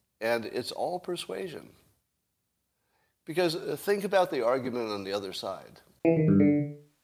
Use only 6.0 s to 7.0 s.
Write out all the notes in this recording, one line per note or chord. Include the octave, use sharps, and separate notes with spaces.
E3
D#3
G2
D3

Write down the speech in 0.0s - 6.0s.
and it's all persuasion. Because uh, think about the argument on the other side,